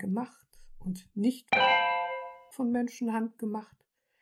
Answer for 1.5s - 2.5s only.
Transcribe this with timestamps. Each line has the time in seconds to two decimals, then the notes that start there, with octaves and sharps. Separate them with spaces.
1.53 G5
1.57 C5
1.60 B5
1.64 A5
1.67 F5